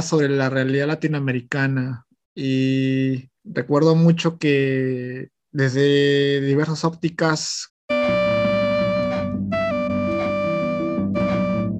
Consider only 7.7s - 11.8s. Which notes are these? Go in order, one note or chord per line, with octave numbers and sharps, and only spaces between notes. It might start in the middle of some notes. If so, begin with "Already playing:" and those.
B3 D5
B1
A2
G3
B3
B1
B3
G1
G2
G3 E5
B3 D5
G1 D5
E4
G2
E3
B3
E4
G2
B1 D5
B1
A2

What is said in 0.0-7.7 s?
sobre la realidad latinoamericana y recuerdo mucho que desde diversas ópticas,